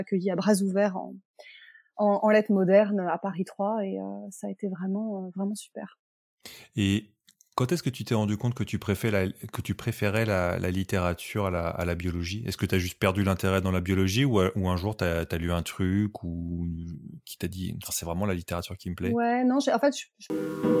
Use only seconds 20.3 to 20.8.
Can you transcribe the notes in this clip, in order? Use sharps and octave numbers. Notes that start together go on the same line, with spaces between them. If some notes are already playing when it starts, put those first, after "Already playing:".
Already playing: D#3 G3 B3
D#3 G3 B3